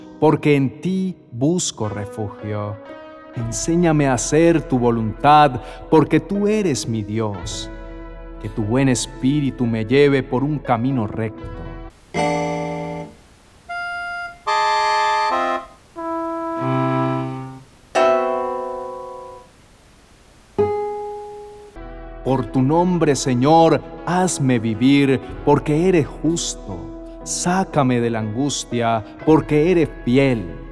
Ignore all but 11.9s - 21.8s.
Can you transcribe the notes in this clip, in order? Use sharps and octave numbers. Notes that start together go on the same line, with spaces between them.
E2 A#3 D4 F#5
F5
G#4 D#5 A5 C6 D6
C4 F4 D#5 E5
E4
C3
B3 C4 F#4 E5
G#4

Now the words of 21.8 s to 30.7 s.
Por tu nombre, Señor, hazme vivir, porque eres justo. Sácame de la angustia, porque eres fiel.